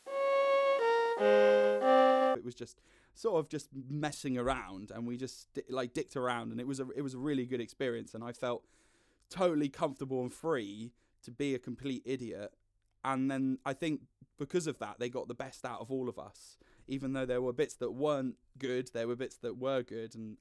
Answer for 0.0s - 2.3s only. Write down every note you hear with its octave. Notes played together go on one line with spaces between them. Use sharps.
C#5
A#4
G#3 C5
C4 D5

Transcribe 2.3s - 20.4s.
It was just sort of just messing around, and we just like dicked around, and it was a it was a really good experience, and I felt totally comfortable and free to be a complete idiot. And then I think because of that, they got the best out of all of us. Even though there were bits that weren't good, there were bits that were good, and